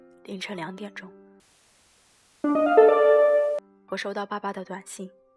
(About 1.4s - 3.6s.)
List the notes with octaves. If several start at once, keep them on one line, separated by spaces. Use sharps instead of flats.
D4
D#5
F5
A4
D5